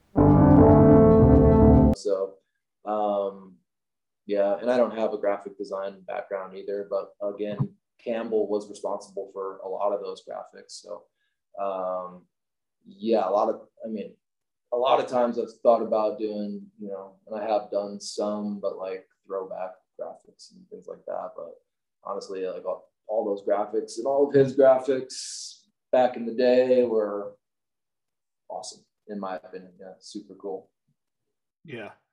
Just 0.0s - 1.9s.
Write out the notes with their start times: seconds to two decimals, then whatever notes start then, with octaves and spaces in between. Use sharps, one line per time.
0.16 G1 G3
0.37 F2 D3
0.58 G1 A3
0.79 F2 D3
1.00 E1
1.21 D2 C3
1.40 E1 A3
1.62 D2 C3